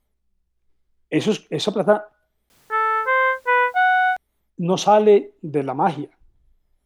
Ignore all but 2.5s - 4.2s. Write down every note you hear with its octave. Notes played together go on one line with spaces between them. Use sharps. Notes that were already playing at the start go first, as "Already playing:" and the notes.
A4
C5
B4
F#5